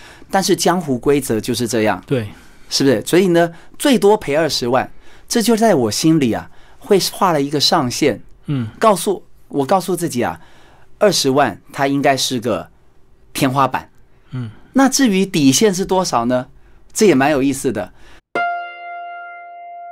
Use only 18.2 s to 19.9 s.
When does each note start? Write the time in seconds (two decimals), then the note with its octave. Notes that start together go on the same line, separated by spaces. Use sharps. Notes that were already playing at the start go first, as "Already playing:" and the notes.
18.35 F5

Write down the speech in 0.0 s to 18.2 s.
但是江湖规则就是这样，对，是不是？所以呢，最多赔二十万，这就在我心里啊，会画了一个上限，嗯告诉我告诉自己啊，二十万它应该是个天花板。嗯，那至于底线是多少呢？这也蛮有意思的。